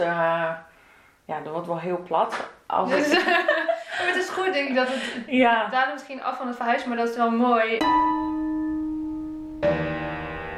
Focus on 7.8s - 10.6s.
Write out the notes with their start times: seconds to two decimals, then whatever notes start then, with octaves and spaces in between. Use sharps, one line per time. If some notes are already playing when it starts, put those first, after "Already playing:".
7.81 D#4 A5 B5
9.63 D#2 E3 D5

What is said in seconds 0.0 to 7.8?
eh, ja, dat wordt wel heel plat. Als Dus, ik, maar het is goed, denk ik, dat het ja, daar misschien af van het verhuizen, maar dat is wel mooi.